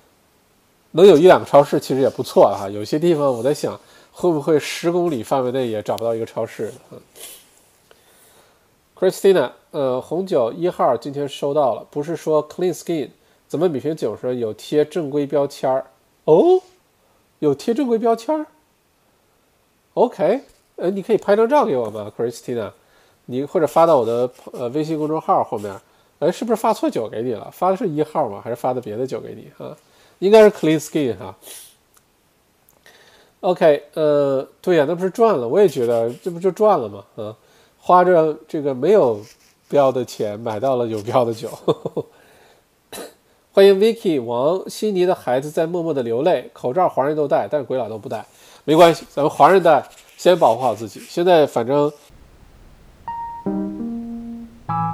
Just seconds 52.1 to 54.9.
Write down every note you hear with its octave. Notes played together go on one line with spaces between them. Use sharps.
A#5
G3 D#4
A#3
A2 E3 G#5 B5 D6 E6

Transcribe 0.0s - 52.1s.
能有一两个超市其实也不错哈，有些地方我在想，会不会十公里范围内也找不到一个超市？嗯，Christina，呃，红酒一号今天收到了，不是说 Clean Skin，怎么每瓶酒上有贴正规标签儿？哦，有贴正规标签儿？OK，呃，你可以拍张照给我吗，Christina？你或者发到我的呃微信公众号后面。哎，是不是发错酒给你了？发的是一号吗？还是发的别的酒给你啊？应该是 Clean Skin 哈，OK，呃，对呀，那不是赚了？我也觉得这不就赚了吗？啊，花着这个没有标的钱买到了有标的酒。欢迎 Vicky 王，悉尼的孩子在默默的流泪，口罩华人都戴，但是鬼佬都不戴，没关系，咱们华人戴，先保护好自己。现在反正